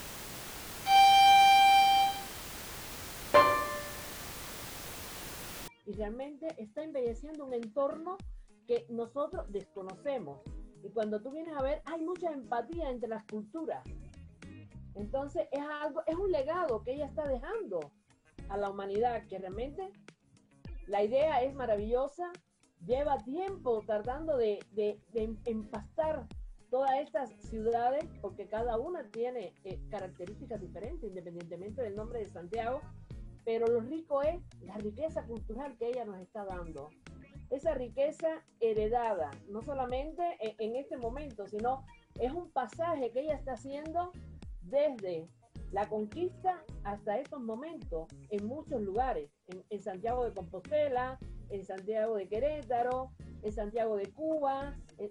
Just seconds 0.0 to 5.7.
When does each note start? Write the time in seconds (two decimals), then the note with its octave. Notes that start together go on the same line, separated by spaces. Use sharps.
0.88 G5
3.34 D5 C6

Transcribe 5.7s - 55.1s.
y realmente está embelleciendo un entorno que nosotros desconocemos. Y cuando tú vienes a ver, hay mucha empatía entre las culturas. Entonces es algo, es un legado que ella está dejando a la humanidad, que realmente la idea es maravillosa, lleva tiempo tratando de, de, empastar todas estas ciudades, porque cada una tiene eh, características diferentes, independientemente del nombre de Santiago, pero lo rico es la riqueza cultural que ella nos está dando. esa riqueza heredada, no solamente en, este momento, sino es un pasaje que ella está haciendo desde la conquista hasta estos momentos en muchos lugares, en, Santiago de Compostela, en Santiago de Querétaro, en Santiago de Cuba.